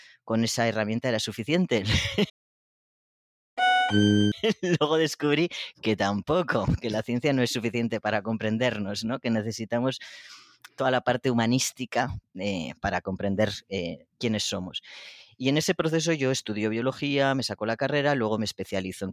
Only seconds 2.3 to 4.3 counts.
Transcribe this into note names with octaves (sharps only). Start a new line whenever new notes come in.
F#5
G#2 G6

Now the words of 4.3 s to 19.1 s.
Luego descubrí que tampoco, que la ciencia no es suficiente para comprendernos, ¿no? Que necesitamos toda la parte humanística eh, para comprender eh, quiénes somos. Y en ese proceso yo estudio biología, me saco la carrera, luego me especializo en